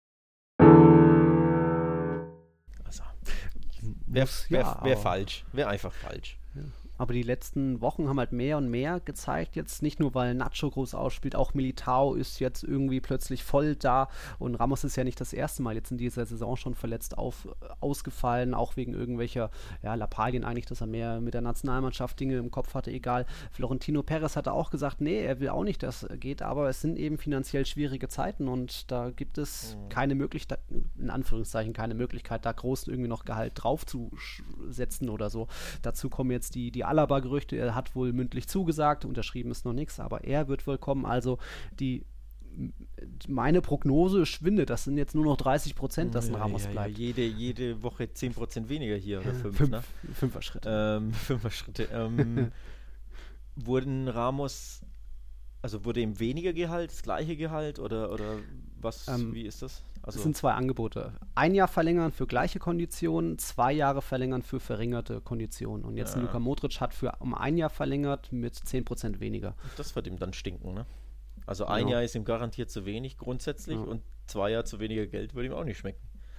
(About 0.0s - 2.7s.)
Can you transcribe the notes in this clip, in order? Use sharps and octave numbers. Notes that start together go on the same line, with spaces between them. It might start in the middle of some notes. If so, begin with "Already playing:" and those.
E2 D3 E3